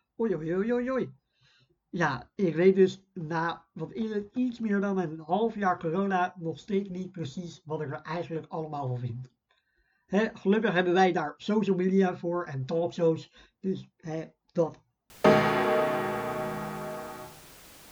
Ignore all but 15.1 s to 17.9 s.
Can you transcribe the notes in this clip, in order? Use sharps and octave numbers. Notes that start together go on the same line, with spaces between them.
C#2 B2 D#3 G#3 A3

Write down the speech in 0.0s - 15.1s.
Oei oei oei oei oei. Ja, ik weet dus na, wat iets meer dan een half jaar corona nog steeds niet precies wat ik er eigenlijk allemaal van vind. Gelukkig hebben wij daar social media voor en talkshows. Dus dat